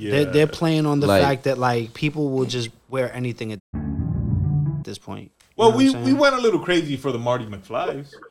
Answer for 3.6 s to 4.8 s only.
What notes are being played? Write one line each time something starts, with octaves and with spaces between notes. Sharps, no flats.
D2 A3 C#4
E2 A#2 D#3 F3
B1 A#2 C#3 G#3
B1 F#2 D3 G3
D3
E3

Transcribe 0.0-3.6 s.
They're, they're playing on the Like- fact that like people will just wear anything at